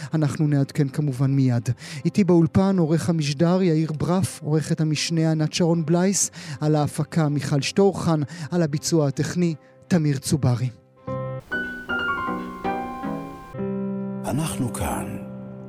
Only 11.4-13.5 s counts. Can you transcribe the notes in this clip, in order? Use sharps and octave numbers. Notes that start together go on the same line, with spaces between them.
F#3 B3 D#4 G4 F#6
F#3 B3 D#4 G4 F6
F6
C#6
C6
F#3 B3 D#4 G4
F#3 B3 D#4 G4 G5
E3 G#3 C#4